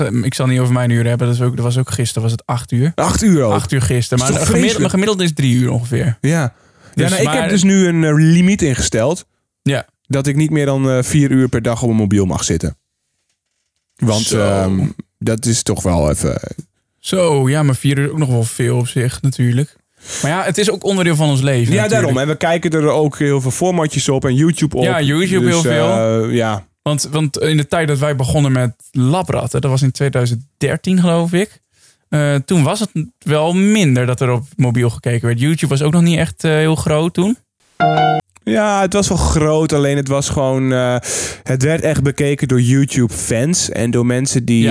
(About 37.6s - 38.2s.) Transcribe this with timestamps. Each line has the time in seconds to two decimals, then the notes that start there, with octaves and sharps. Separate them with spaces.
37.80 D#3 F5
37.97 F#5